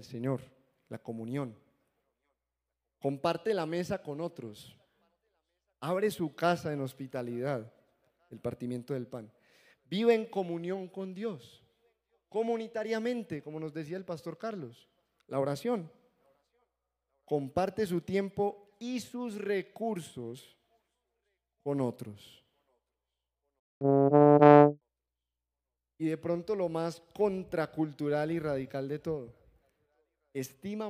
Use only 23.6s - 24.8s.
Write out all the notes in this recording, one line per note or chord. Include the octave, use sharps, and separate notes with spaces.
C#3
D3
D3